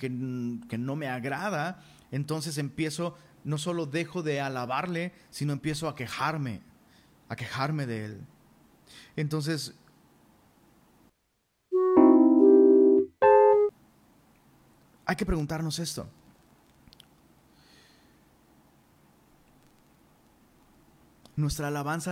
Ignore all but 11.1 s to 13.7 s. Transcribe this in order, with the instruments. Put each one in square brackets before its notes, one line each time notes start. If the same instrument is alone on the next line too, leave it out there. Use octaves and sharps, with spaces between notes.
[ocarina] F#4
[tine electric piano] C4 D#4 E4
[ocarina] G4
[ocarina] G#4 [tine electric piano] C5 A5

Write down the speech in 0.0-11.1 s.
que, no me agrada, entonces empiezo, no solo dejo de alabarle, sino empiezo a quejarme, a quejarme de él. Entonces,